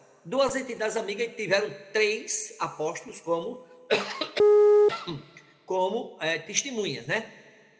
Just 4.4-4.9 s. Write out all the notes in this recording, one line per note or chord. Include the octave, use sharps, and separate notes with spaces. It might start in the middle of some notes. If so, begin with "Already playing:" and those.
Already playing: G#4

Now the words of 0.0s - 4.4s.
Duas entidades amigas tiveram três apóstolos como,